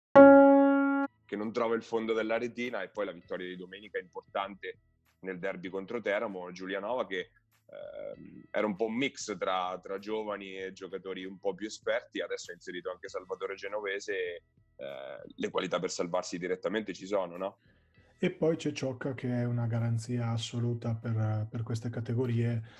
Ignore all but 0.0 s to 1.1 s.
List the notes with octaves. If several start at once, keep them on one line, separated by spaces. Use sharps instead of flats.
C#4